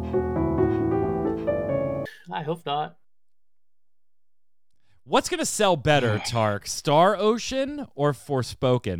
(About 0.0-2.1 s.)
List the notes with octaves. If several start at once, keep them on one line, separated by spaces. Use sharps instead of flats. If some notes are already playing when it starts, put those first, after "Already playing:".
Already playing: E1
E1 F#4
D2 E4
A2 F#4
E3
G4
A1
E3 A4
G1 D5
C#3 C#5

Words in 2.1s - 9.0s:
I hope not. What's going to sell better, Tark? Star Ocean or Forspoken?